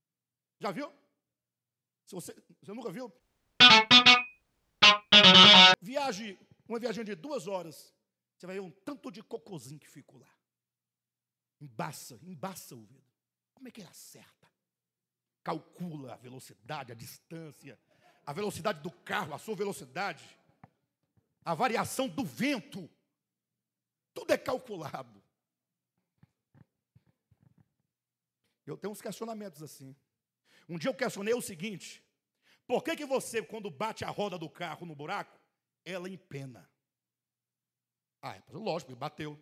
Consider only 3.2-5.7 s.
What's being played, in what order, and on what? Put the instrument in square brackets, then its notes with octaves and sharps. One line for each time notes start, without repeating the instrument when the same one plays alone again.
[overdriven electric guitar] B3
A3
B3
B3
G#3
G#3
F#3
F#3
G#3
F#3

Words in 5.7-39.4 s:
Viagem, uma viagem de duas horas. Você vai ver um tanto de cocôzinho que ficou lá. Embaça, embaça o vidro. Como é que ele acerta? Calcula a velocidade, a distância, a velocidade do carro, a sua velocidade, a variação do vento. Tudo é calculado. Eu tenho uns questionamentos assim. Um dia eu questionei o seguinte: por que, que você, quando bate a roda do carro no buraco, ela empena? Ah, lógico, bateu.